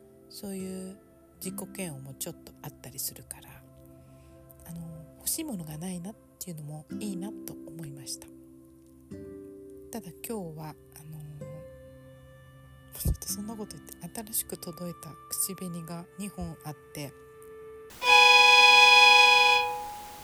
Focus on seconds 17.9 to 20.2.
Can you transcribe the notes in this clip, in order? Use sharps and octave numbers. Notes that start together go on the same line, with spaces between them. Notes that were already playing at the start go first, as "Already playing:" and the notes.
B4 G#5